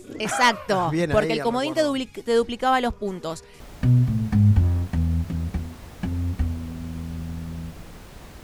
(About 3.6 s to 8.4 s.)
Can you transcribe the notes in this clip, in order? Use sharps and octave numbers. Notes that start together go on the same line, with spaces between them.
B2
A2
G#2
F2
E2
E2
E2
F2
E2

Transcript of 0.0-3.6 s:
Exacto, Bien porque ahí, el comodín te, recuerdo. dupli- te duplicaba los puntos.